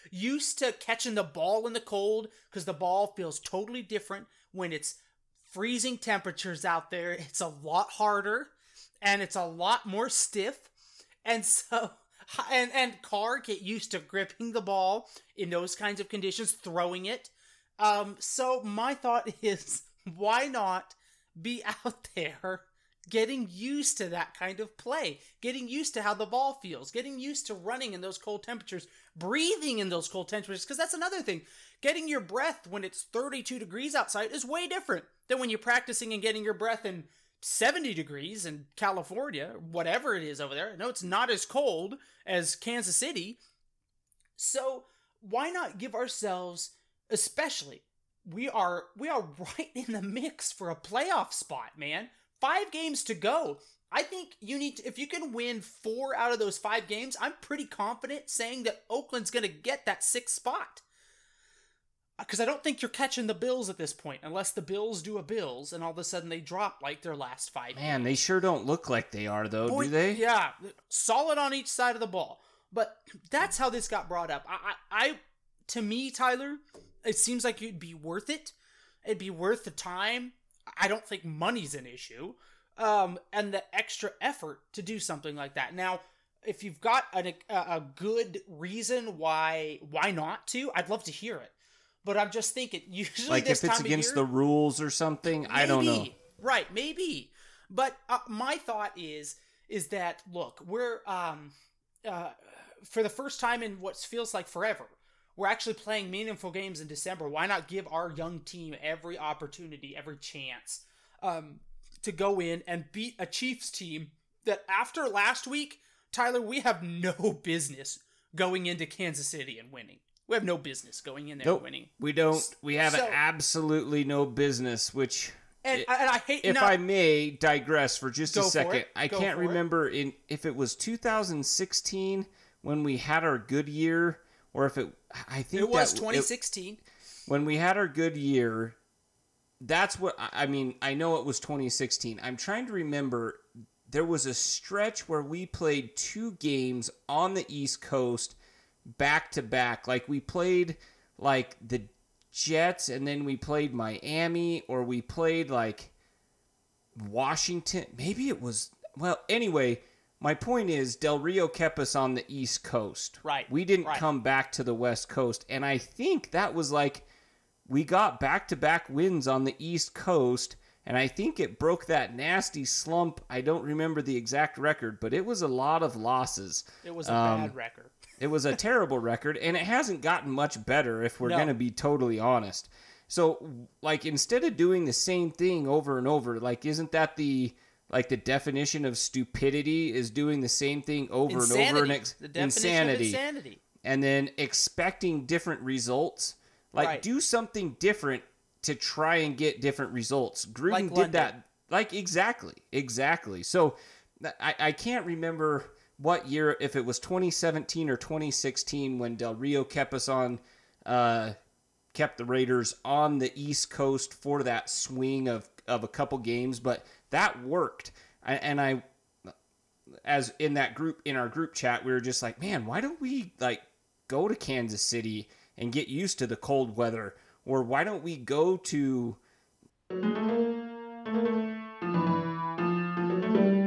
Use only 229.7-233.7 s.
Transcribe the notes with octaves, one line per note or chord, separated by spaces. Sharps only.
F#3
G#3
A3
A#3
A3
A#3
A3
F3
E3
E3
F3
F3
F#3
A3
G3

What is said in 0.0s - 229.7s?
used to catching the ball in the cold because the ball feels totally different when it's freezing temperatures out there. It's a lot harder and it's a lot more stiff. And so and and Carr get used to gripping the ball in those kinds of conditions, throwing it. Um so my thought is why not be out there getting used to that kind of play, getting used to how the ball feels, getting used to running in those cold temperatures, breathing in those cold temperatures. Because that's another thing. Getting your breath when it's 32 degrees outside is way different than when you're practicing and getting your breath in 70 degrees in California, whatever it is over there. No, it's not as cold as Kansas City. So why not give ourselves, especially, we are we are right in the mix for a playoff spot, man five games to go. I think you need to, if you can win four out of those five games, I'm pretty confident saying that Oakland's going to get that sixth spot. Because I don't think you're catching the Bills at this point, unless the Bills do a Bills and all of a sudden they drop like their last five. Man, games. they sure don't look like they are, though, Boy, do they? Yeah, solid on each side of the ball. But that's how this got brought up. I, I, I to me, Tyler, it seems like it'd be worth it. It'd be worth the time. I don't think money's an issue. Um, and the extra effort to do something like that. Now, if you've got a, a good reason why why not to, I'd love to hear it. But I'm just thinking, usually like if it's against of the rules or something, I don't know. Right, maybe. But uh, my thought is is that look, we're um uh for the first time in what feels like forever, we're actually playing meaningful games in December. Why not give our young team every opportunity, every chance um to go in and beat a Chiefs team that after last week, Tyler, we have no business going into Kansas City and winning. We have no business going in there Nope, winning. we don't. We have So- absolutely no business. Which, And, and I hate if now- I may digress for just a second, it. I Go can't for it. remember in if it was 2016 when we had our good year, or if it. I think it was that- 2016. when we had our good year, that's what I mean. I know it was 2016. I'm trying to remember. There was a stretch where we played two games on the East Coast back to back. Like we played like the Jets and then we played Miami or we played like Washington. Maybe it was well, anyway, my point is Del Rio kept us on the East Coast. Right, We didn't right. come back to the West Coast. And I think that was like we got back to back wins on the East Coast. And I think it broke that nasty slump. I don't remember the exact record, but it was a lot of losses. It was a Um, bad record. It was a terrible record, and it hasn't gotten much better if we're No. going to be totally honest. So, like, instead of doing the same thing over and over, like, isn't that the like the definition of stupidity is doing the same thing over and over and ex- insanity, insanity. and then expecting different results? Like, Right. do something different to try and get different results. Gruden Like did London. that. Like exactly, exactly. So I, I can't remember what year, if it was 2017 or 2016, when Del Rio kept us on, uh, kept the Raiders on the East Coast for that swing of of a couple games, but that worked. I, and I, as in that group in our group chat, we were just like, man, why don't we like go to Kansas City and get used to the cold weather, or why don't we go to